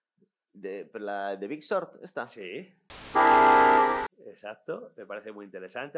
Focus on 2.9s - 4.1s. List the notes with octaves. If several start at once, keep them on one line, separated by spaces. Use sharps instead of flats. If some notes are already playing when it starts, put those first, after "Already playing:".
C4 D4 E4 G4 G#4 A#4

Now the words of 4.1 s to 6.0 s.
exacto. Me parece muy interesante.